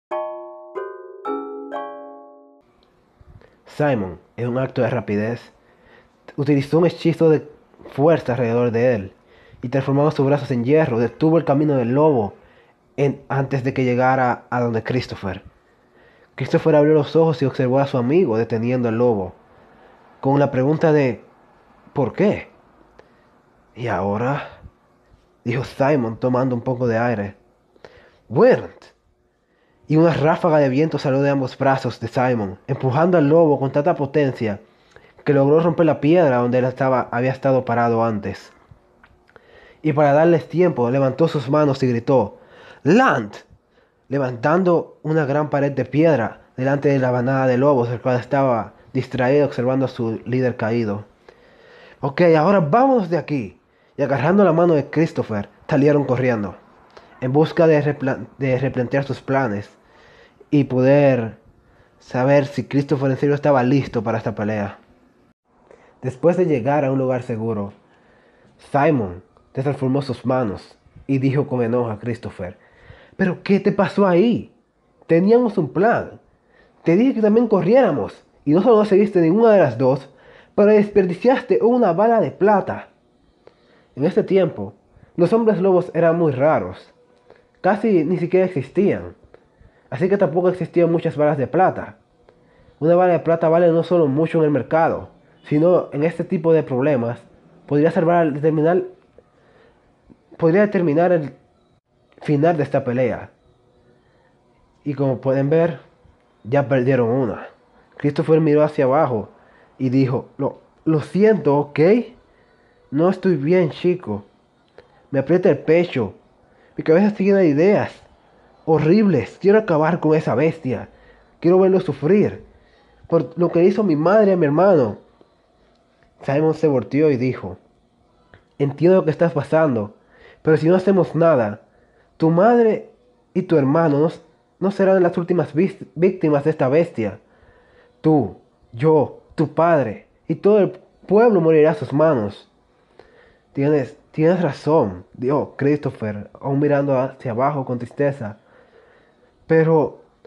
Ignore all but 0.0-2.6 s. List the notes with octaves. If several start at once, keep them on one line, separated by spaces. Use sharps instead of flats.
F4 D#5 G5 A5 B5 C#6
F#4 G4 A4 C5 C#5
C#4 E4 G#4 B4 G#5 E6
C#5 D5 F5 G#5 C#6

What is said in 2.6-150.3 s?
Simon, en un acto de rapidez, utilizó un hechizo de fuerza alrededor de él y transformando sus brazos en hierro, detuvo el camino del lobo antes de que llegara a donde Christopher. Christopher abrió los ojos y observó a su amigo deteniendo al lobo, con la pregunta de ¿Por qué? ¿Y ahora? dijo Simon tomando un poco de aire. Weren't. Y una ráfaga de viento salió de ambos brazos de Simon, empujando al lobo con tanta potencia que logró romper la piedra donde él estaba, había estado parado antes. Y para darles tiempo, levantó sus manos y gritó, ¡Land! levantando una gran pared de piedra delante de la banada de lobos, el cual estaba distraído observando a su líder caído. Ok, ahora vámonos de aquí. Y agarrando la mano de Christopher, salieron corriendo, en busca de, replantear sus planes y poder saber si Christopher en serio estaba listo para esta pelea. Después de llegar a un lugar seguro, Simon transformó sus manos y dijo con enojo a Christopher, ¿pero qué te pasó ahí? Teníamos un plan. Te dije que también corriéramos, y no solo no seguiste ninguna de las dos, pero desperdiciaste una bala de plata. En este tiempo, los hombres lobos eran muy raros. Casi ni siquiera existían. Así que tampoco existían muchas balas de plata. Una bala de plata vale no solo mucho en el mercado, sino en este tipo de problemas podría salvar determinar podría determinar el final de esta pelea. Y como pueden ver, ya perdieron una. Christopher miró hacia abajo y dijo, lo, lo siento, ¿ok? No estoy bien, chico. Me aprieta el pecho. Mi cabeza está llena de ideas. Horribles. Quiero acabar con esa bestia. Quiero verlo sufrir. Por lo que hizo mi madre y mi hermano. Simon se volteó y dijo, entiendo lo que estás pasando, pero si no hacemos nada, tu madre y tu hermano no, no serán las últimas víctimas de esta bestia. Tú, yo, tu padre y todo el pueblo morirá a sus manos. Tienes, tienes razón, dijo Christopher, aún mirando hacia abajo con tristeza. Pero,